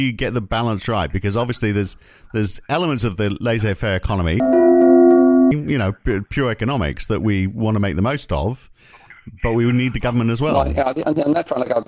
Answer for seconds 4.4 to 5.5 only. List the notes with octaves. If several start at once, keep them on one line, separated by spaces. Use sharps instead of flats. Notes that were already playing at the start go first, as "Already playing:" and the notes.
Already playing: C4 E5
F4
C4
C4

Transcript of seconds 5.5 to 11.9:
you know, pure economics that we want to make the most of but we would need the government as well. yeah, and on that front, like,